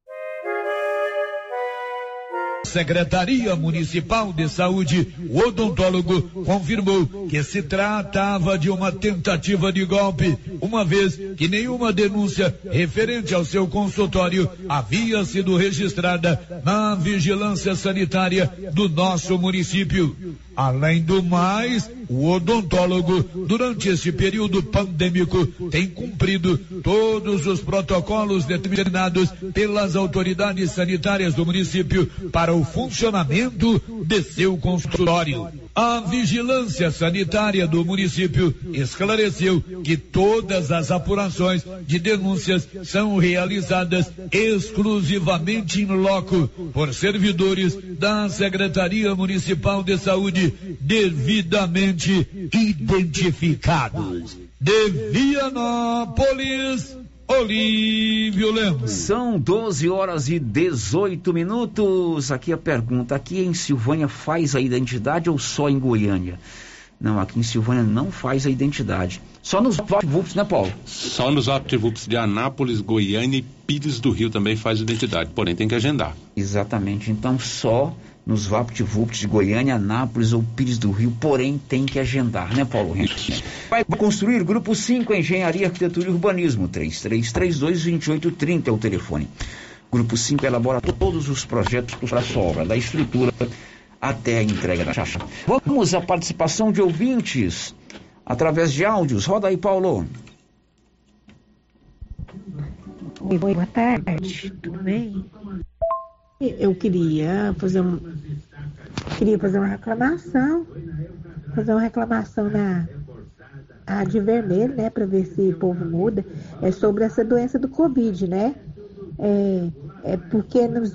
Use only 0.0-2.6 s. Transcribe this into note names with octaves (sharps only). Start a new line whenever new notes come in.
C5 D#5
F4 G#4 C#5 F5
G#4 D5
B4 F#5
F4 A#4 C5 A#5